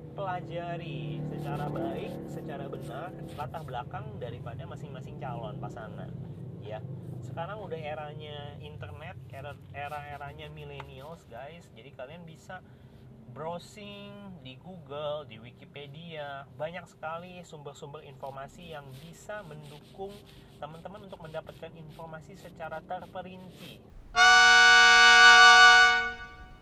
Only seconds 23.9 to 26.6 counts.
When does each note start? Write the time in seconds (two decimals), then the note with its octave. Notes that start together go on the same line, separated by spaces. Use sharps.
24.17 A#3 F#5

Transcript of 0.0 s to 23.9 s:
pelajari secara baik secara benar latar belakang daripada masing-masing calon pasangan. Ya sekarang udah eranya internet era era eranya millennials guys. Jadi kalian bisa browsing di Google, di Wikipedia, banyak sekali sumber-sumber informasi yang bisa mendukung teman-teman untuk mendapatkan informasi secara terperinci,